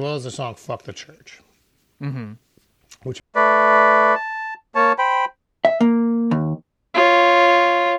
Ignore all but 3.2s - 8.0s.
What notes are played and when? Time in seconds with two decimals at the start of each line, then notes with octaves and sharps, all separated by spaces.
3.36 A3 B4 D5
4.15 A5
4.75 A#3 C#5 A5
4.98 C5 G5 B5
5.65 E5
5.81 A#3
6.31 D#2
6.94 F4 C#5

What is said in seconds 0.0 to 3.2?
well as the song "Fuck the Church," mm-hmm. which